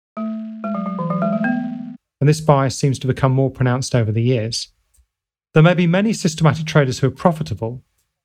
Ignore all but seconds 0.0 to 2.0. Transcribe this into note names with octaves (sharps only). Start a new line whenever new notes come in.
A3
G#3
F#3
F#3
E3
F#3
G#3
A3
B3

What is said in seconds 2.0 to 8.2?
and this bias seems to become more pronounced over the years. There may be many systematic traders who are profitable,